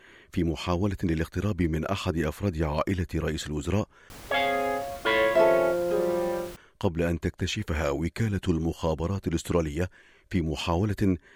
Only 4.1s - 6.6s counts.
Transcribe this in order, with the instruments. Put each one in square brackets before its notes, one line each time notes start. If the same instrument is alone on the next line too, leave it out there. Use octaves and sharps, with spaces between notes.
[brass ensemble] C4 G#4 [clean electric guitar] C#5 F5
[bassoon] A2 [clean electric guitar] F4 B5 [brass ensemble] C#5
[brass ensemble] C3 D#3 C#4 [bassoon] F3 [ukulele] A4 C#5 E5
[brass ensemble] F#3 G3 [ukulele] G#4